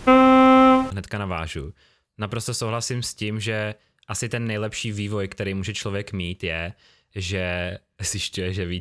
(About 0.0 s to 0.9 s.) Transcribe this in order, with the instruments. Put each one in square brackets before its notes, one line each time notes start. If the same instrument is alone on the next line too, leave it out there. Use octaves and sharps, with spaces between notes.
[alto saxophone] C4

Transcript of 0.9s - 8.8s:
hnedka navážu. Naprosto souhlasím s tím, že asi ten nejlepší vývoj, který může člověk mít, je, že zjišťuje, že ví